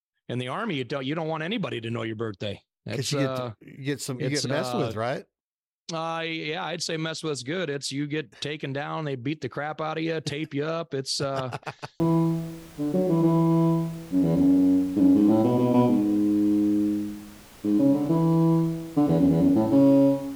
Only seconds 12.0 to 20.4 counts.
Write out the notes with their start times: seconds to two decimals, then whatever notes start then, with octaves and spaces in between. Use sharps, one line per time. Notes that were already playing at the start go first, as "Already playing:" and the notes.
Already playing: E3
12.79 D3
12.93 F#3
13.09 E3
13.23 E3
14.12 F#2
14.23 E2
14.36 F#2
14.96 G#2
15.00 F#2
15.15 G#2
15.29 A2
15.44 B2
15.58 B2
15.74 B2
15.88 G#2
17.64 G#2
17.79 C#3
17.94 D3
18.09 E3
18.96 D3
19.08 E2
19.19 F#2
19.30 E2
19.41 F#2
19.55 A2
19.71 C#3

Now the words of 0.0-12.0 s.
in the army you don't you don't want anybody to know your birthday Because That's, you get, uh, you get some, you get messed uh, with, right? Uh, yeah, I'd say mess with good. It's you get taken down, they beat the crap out of you, tape you up. It's uh,